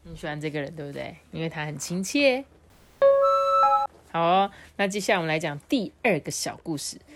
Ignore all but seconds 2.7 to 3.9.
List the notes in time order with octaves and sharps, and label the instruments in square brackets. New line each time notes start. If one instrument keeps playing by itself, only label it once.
[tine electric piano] C#5
[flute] E6
[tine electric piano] G#5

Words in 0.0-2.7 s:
你喜欢这个人对不对？因为他很亲切。